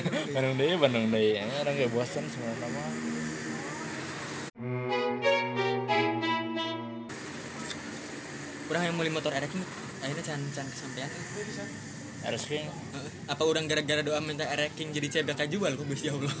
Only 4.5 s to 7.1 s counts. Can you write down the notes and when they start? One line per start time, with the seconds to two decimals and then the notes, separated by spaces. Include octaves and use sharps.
4.58 B2
4.90 G#4 B4
5.23 B2 A#4 C#5
5.56 G4 A#4
5.89 A#2 E4 G#4
6.22 E4
6.56 A#2 E4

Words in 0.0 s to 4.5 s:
Bandung deh Bandung deh ya. orang kayak bosan sebenarnya mah.